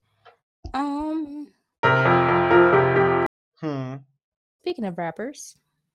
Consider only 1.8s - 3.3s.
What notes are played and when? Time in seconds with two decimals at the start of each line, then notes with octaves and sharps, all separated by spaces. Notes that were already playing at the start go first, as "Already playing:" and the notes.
1.83 C3 A#4
2.05 F2
2.28 F2
2.51 F3 A#4
2.73 C3 G4
2.95 F2 G4